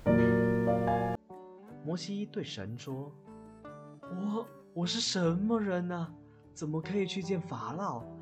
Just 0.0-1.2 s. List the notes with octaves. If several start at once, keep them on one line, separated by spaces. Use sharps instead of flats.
A#2 F#3 A#3 A#4 D5
D5 F5
F5 G#5